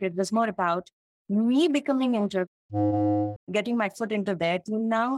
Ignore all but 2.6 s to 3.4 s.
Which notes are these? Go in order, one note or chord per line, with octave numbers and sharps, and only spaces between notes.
G#2
G#2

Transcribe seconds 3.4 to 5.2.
getting my foot into their team now.